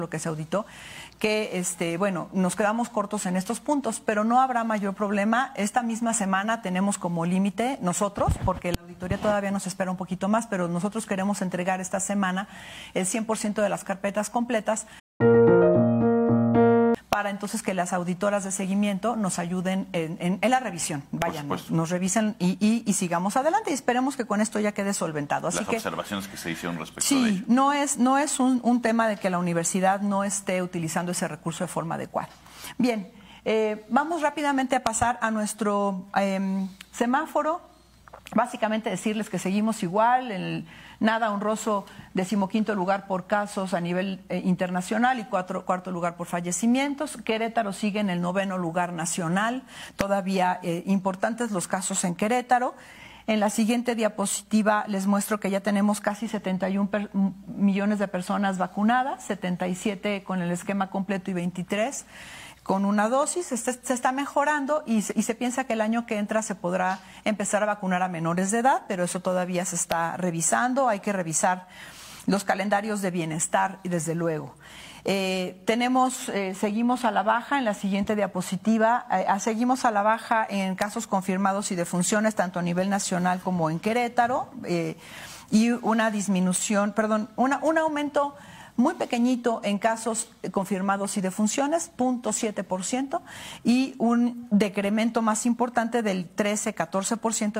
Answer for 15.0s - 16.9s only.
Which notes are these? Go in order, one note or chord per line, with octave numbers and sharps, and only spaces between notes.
A#2 A#4
A#4
F3 A#4
D#5
A#2
A#3
A#2
A#3